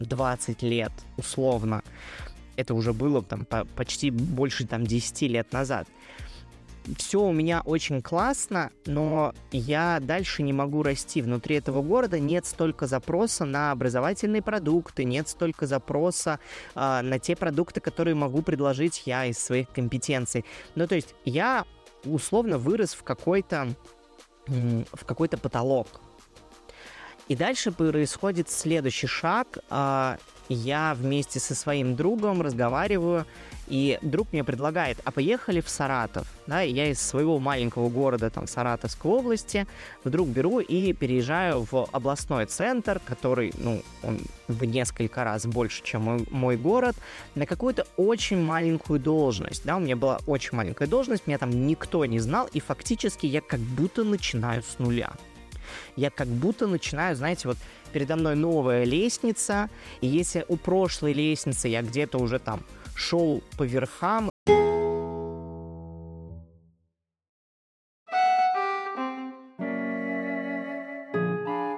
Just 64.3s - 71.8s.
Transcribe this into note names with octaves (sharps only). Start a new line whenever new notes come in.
E2 G#4
E5 F#5
G4
C4
F#3 A#3 C#4 D5 E5
A#2 D3 F3 G#4
D4 F5 G#5 A5 B5